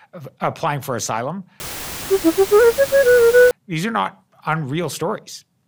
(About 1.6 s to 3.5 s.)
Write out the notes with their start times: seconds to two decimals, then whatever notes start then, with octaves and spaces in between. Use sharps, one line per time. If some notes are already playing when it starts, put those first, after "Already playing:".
2.10 G4
2.24 E4
2.37 G4
2.51 G#4
2.59 B4
2.64 A#4
2.78 C#5
2.92 C#5
3.04 B4
3.19 A#4
3.33 B4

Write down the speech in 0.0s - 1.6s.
applying for asylum.